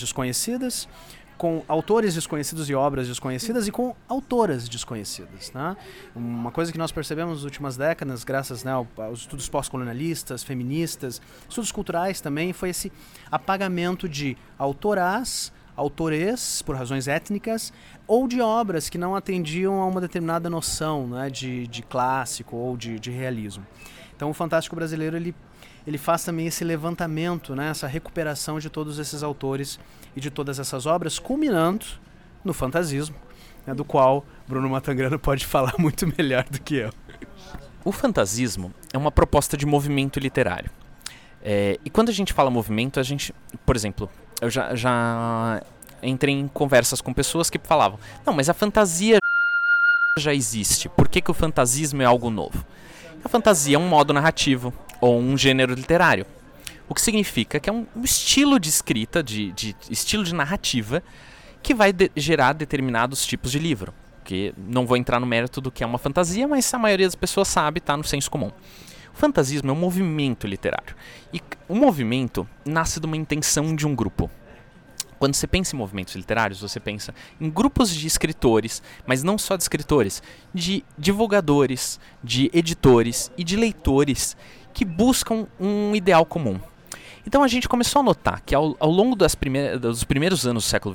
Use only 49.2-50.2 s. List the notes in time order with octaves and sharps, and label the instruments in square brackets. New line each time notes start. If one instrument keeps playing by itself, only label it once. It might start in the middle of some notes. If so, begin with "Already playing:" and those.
[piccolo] F6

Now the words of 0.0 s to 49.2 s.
desconhecidas, com autores desconhecidos e obras desconhecidas e com autoras desconhecidas. Né? Uma coisa que nós percebemos nas últimas décadas, graças né, aos estudos pós-colonialistas, feministas, estudos culturais também, foi esse apagamento de autoras, autores por razões étnicas ou de obras que não atendiam a uma determinada noção né, de, de clássico ou de, de realismo. Então o Fantástico Brasileiro ele ele faz também esse levantamento, né, essa recuperação de todos esses autores e de todas essas obras, culminando no fantasismo, né, do qual Bruno Matangrano pode falar muito melhor do que eu. O fantasismo é uma proposta de movimento literário. É, e quando a gente fala movimento, a gente, por exemplo, eu já, já entrei em conversas com pessoas que falavam: não, mas a fantasia